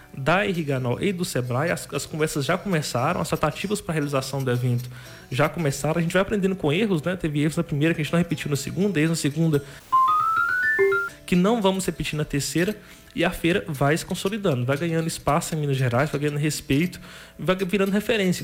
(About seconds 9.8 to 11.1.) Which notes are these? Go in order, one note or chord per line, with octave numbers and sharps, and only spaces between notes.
C6
D#6
E6
F6
F#6
A6
G4
F6